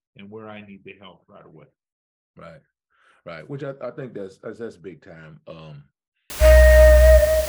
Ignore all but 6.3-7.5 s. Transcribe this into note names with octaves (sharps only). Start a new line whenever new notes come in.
B1 D#5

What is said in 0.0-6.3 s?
and where I need the help right away. Right, right. Which I, I think that's, that's that's big time. Um,